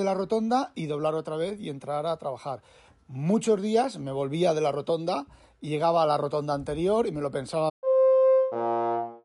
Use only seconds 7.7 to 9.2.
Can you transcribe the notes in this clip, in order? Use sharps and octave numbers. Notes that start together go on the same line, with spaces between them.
C5
A#2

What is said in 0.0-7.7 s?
de la rotonda y doblar otra vez y entrar a trabajar. Muchos días me volvía de la rotonda y llegaba a la rotonda anterior y me lo pensaba